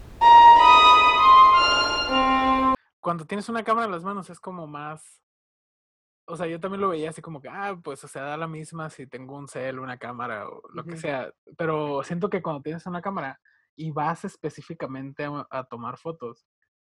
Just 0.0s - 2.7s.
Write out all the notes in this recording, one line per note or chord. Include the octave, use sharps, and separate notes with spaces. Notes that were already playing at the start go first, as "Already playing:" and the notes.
A#5
B5 D#6
C6
F6
C4